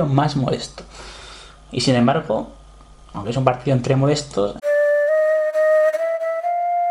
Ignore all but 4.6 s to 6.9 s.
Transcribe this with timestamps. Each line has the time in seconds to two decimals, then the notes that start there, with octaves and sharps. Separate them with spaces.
4.64 D5
5.08 D#5
5.53 D#5
5.93 D#5
5.98 E5
6.20 E5
6.43 F5